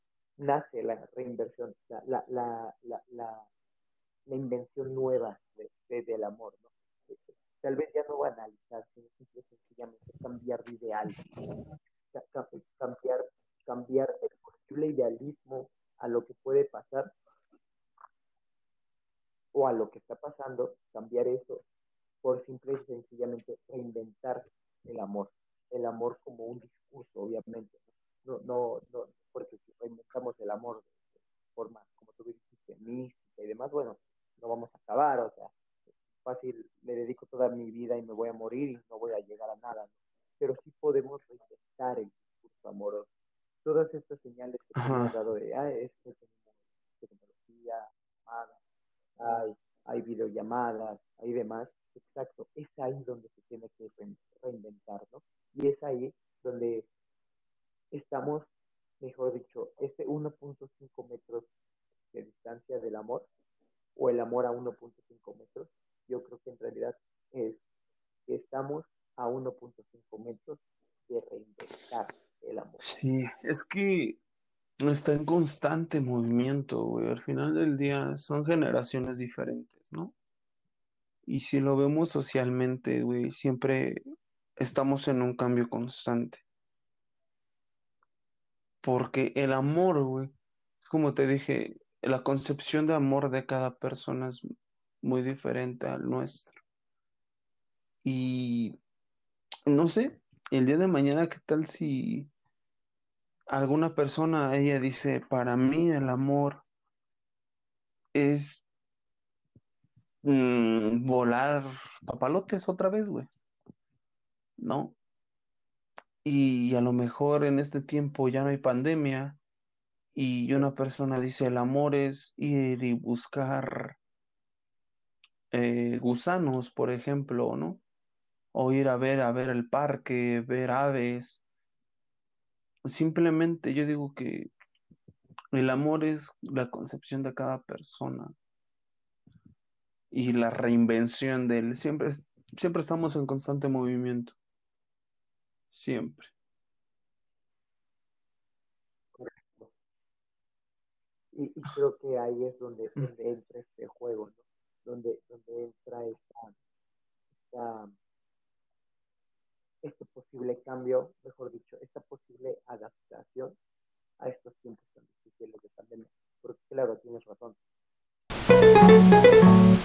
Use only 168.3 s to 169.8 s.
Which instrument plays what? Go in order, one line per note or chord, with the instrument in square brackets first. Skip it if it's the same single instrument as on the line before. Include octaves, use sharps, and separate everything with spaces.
[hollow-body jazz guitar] B1 B4
A4
G#4
A2 F#3
A4
B1 G#4
B4
A4
A2 F#3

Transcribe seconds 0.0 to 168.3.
nace la reinversión, la, la, la, la, la, invención nueva de, del amor, ¿no? Tal vez ya no va a analizar, sino sencillamente cambiar de ideal, cambiar, cambiar el posible idealismo a lo que puede pasar o a lo que está pasando, cambiar eso por simple y sencillamente reinventar el amor, el amor como un discurso, obviamente, no, no, no porque si reinventamos el amor de, forma, como tú dijiste, mística y demás, bueno, no vamos a acabar, o sea, fácil, me dedico toda mi vida y me voy a morir y no voy a llegar a nada, pero sí podemos reinventar el discurso amoroso. Todas estas señales que te han dado de, ah, es que tenemos tecnología, hay, hay videollamadas, hay demás, exacto, es ahí donde se tiene que reinventar, ¿no? Y es ahí donde estamos, mejor dicho, este 1.5 metros de distancia del amor, o el amor a 1.5 metros, yo creo que en realidad es que estamos a 1.5 metros de reinventar el amor. Sí, es que está en constante movimiento, güey. Al final del día son generaciones diferentes, ¿no? Y si lo vemos socialmente, güey, siempre estamos en un cambio constante. Porque el amor, güey, es como te dije, la concepción de amor de cada persona es muy diferente al nuestro. Y no sé, el día de mañana, ¿qué tal si alguna persona, ella dice, para mí el amor es mm, volar papalotes otra vez, güey? ¿No? Y a lo mejor en este tiempo ya no hay pandemia y una persona dice el amor es ir y buscar eh, gusanos, por ejemplo, ¿no? O ir a ver, a ver el parque, ver aves. Simplemente yo digo que el amor es la concepción de cada persona y la reinvención de él. Siempre, siempre estamos en constante movimiento. Siempre. Correcto. Y, creo que ahí es donde, entra este juego, ¿no? Donde, donde entra esta, este posible cambio, mejor dicho, esta posible adaptación a estos tiempos tan difíciles de pandemia. Porque claro, tienes razón.